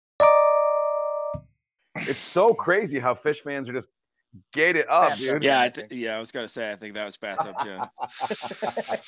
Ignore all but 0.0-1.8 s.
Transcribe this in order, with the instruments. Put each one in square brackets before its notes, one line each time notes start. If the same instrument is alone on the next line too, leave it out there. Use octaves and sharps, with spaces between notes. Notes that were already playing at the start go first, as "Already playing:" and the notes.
[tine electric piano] D5 D#5 A#5 D6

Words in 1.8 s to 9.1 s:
it's so crazy how Phish fans are just gated up, dude. yeah, I th- yeah, I was gonna say I think that was bathtub gin.